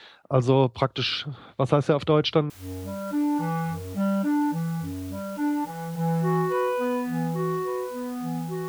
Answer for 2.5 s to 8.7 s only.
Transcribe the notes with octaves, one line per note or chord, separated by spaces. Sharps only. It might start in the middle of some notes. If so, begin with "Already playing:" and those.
F#2
G3
D4
E3
F#2
G3
D4
E3
F#2
G3
D4
E3
E3
F#4
B4
B3
E3
F#4
B4
B3
E3
F#4